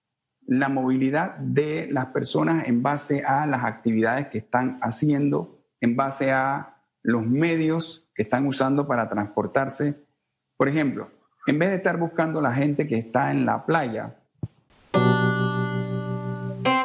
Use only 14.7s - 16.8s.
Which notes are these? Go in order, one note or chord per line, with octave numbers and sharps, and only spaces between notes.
B2 F#3 D4 G4
C4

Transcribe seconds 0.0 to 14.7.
la movilidad de las personas en base a las actividades que están haciendo, en base a los medios que están usando para transportarse. Por ejemplo, en vez de estar buscando la gente que está en la playa,